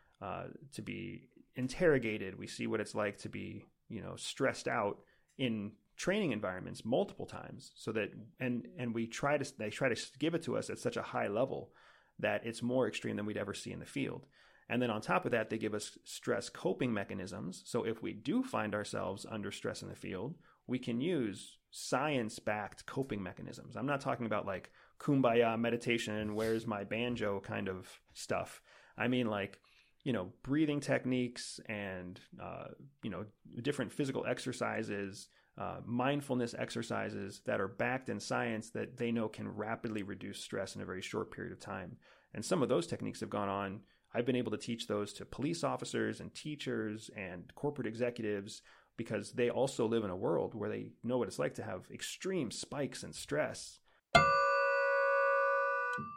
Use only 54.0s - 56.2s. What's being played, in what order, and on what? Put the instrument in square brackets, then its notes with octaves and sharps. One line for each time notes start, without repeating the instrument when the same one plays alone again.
[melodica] B4 [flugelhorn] C#5 [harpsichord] F5 [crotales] D6